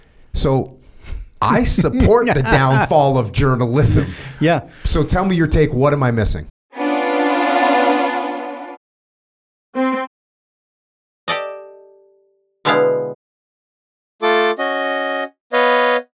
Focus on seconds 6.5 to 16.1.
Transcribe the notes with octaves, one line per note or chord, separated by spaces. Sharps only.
B3 C#4 D4 F4
C4
G4 A4 D5 D#5
B2 D3 G#3 B3 E4 F5
A3 F4 A4 D6
C#4 F#4 D#5
B3 B4 C#5 D#5 F5